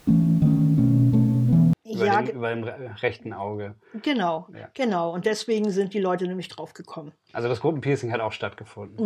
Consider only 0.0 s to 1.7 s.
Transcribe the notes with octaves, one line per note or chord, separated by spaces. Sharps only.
E3 A3 C#4
D#3 A3 C#4
B2 A3 C#4
B2 A3 C#4
E3 B3